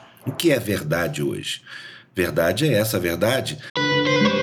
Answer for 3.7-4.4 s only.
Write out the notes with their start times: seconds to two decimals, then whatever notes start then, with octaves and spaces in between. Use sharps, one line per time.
3.77 D3 B4
3.92 D3
4.06 D3 C5
4.16 B4
4.21 G3 C5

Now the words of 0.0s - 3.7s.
O que é verdade hoje? Verdade é essa verdade.